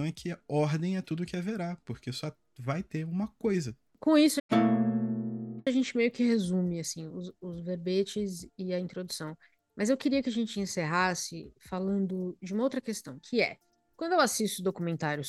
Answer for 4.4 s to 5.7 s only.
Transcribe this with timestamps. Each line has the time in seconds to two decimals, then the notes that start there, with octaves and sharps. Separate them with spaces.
4.51 B2 A3 A#3 E4 C#5 F5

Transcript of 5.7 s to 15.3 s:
a gente meio que resume assim os, os verbetes e a introdução. Mas eu queria que a gente encerrasse falando de uma outra questão, que é quando eu assisto documentários